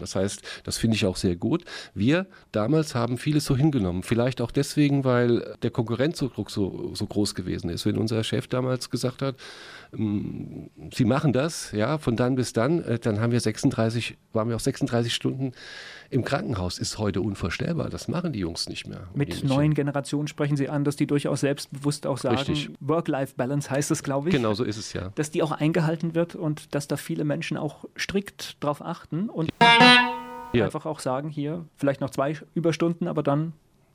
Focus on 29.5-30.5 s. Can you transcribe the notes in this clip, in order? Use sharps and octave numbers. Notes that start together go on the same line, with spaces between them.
A#3
B3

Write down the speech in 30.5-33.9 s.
ja. einfach auch sagen, hier vielleicht noch zwei Überstunden, aber dann